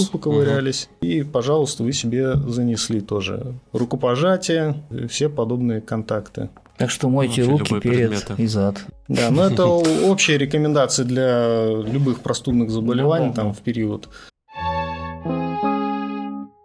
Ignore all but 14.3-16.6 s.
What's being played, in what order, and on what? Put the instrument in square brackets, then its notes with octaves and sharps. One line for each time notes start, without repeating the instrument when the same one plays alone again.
[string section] E2 C#5 A5
[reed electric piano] E3 C4 [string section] G#4
[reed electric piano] G#3 C#4 D#6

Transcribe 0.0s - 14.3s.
носу поковырялись, угу. и, пожалуйста, вы себе занесли тоже рукопожатие, все подобные контакты. Так что мойте руки перед предметы. и зад. Да, но это общие рекомендации для любых простудных заболеваний ну, там в период.